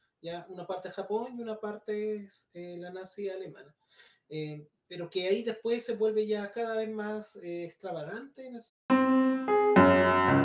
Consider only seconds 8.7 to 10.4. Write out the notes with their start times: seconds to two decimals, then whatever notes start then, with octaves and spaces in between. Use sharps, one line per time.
8.90 C4
9.48 G#4
9.76 F#2
10.28 C#2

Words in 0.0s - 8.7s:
Ya una parte es Japón y una parte es eh, la nazi alemana. Eh, pero que ahí después se vuelve ya cada vez más eh, extravagante en ese